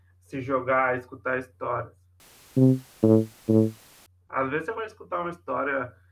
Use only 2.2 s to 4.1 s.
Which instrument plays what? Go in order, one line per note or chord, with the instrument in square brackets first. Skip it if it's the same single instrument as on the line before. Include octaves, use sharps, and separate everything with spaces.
[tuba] C3
A2
A2